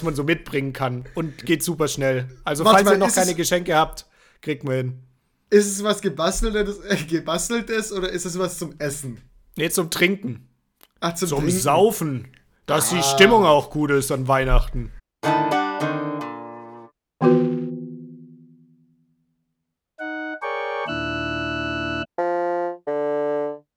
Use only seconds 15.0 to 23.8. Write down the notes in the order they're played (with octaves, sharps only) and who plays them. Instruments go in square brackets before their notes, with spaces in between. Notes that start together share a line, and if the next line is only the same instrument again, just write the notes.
[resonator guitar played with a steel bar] A2 D3 D#3 D4 E4 A5
G3 D4 F#5
D3 D#3 C4
A#2
[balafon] D#3 E3 B3 F4 F#4 B4
[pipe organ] D#4 F#5
G#4 A#4 C#5 D5 G5 C#6
D#2 A#2 D4 E4 E6 F#6
[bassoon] F3
D3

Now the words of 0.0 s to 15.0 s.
man so mitbringen kann. Und geht super schnell. Also, Warte falls mal, ihr noch keine es- Geschenke habt, kriegt man hin. Ist es was gebasteltes, äh, gebasteltes oder ist es was zum Essen? Nee, zum Trinken. Ach, zum, Zum Trinken. Saufen. Dass die Stimmung auch gut ist an Weihnachten.